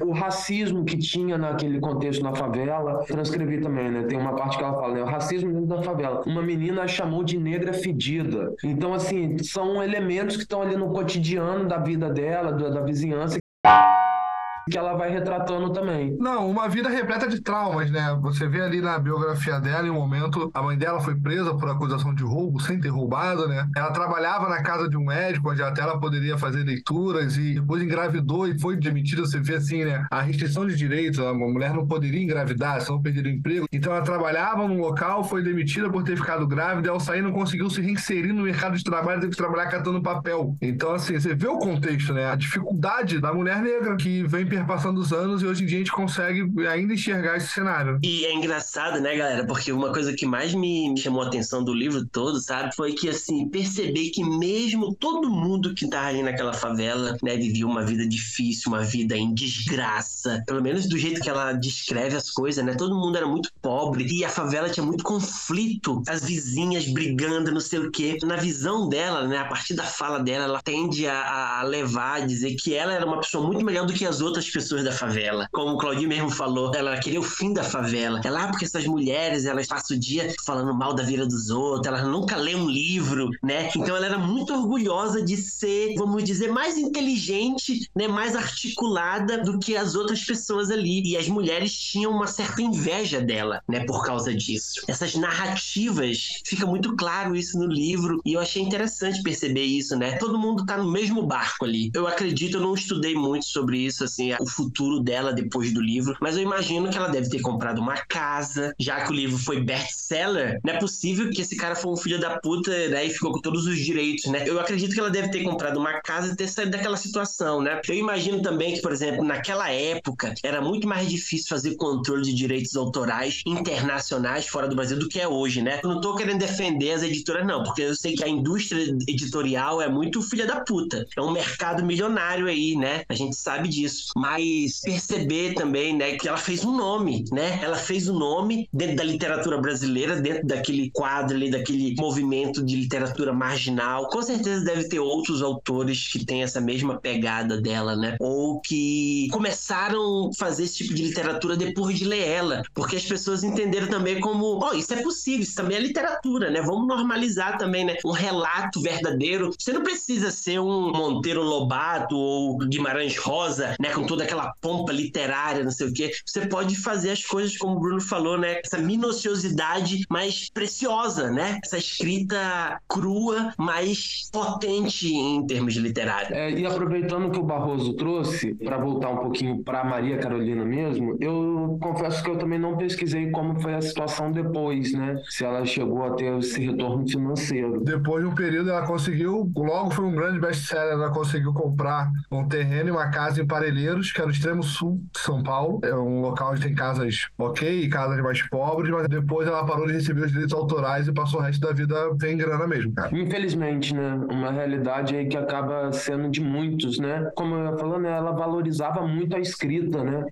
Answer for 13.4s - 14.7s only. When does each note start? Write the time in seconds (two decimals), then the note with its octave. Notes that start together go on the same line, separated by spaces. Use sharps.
13.65 F#5 G#5 A#5 C6 D6 F#6